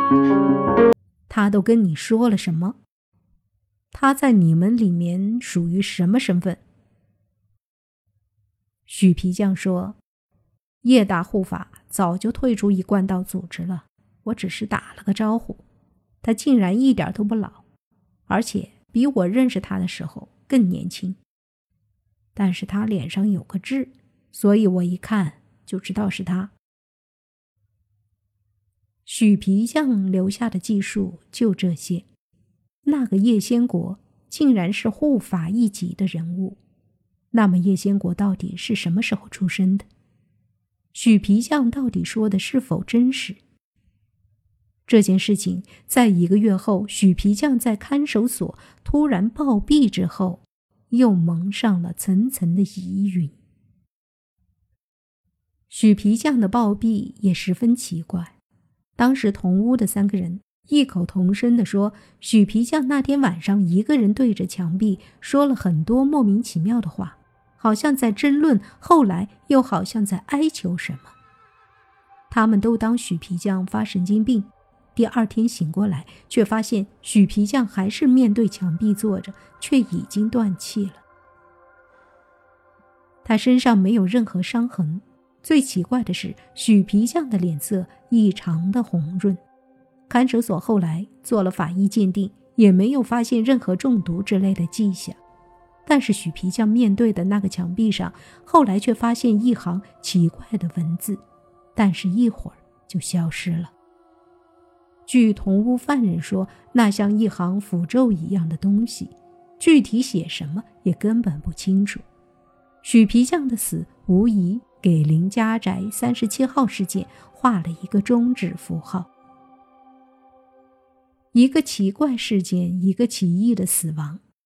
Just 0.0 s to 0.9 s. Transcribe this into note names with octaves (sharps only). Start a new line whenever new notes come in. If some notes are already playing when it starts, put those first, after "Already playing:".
Already playing: C#4
C#3
G3
C#3
C#2
A#3